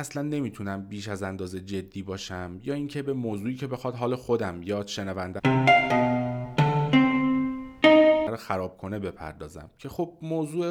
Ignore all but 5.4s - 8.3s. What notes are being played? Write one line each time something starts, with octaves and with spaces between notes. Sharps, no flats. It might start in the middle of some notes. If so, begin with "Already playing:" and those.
C3
F5
B2
D3
C4
D#4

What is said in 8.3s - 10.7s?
رو خراب کنه بپردازم. که خب موضوع